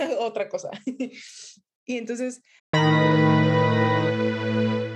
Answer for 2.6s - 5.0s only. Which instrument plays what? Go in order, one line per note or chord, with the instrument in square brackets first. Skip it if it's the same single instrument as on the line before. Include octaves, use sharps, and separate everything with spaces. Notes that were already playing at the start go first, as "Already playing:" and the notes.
[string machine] A2 B4 [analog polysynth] D#3 B5 A#6